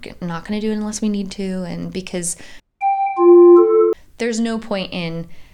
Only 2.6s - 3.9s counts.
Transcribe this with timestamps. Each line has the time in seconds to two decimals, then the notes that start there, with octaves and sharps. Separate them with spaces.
2.81 G5
3.17 F4
3.57 A4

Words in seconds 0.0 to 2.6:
not going to do it unless we need to. And because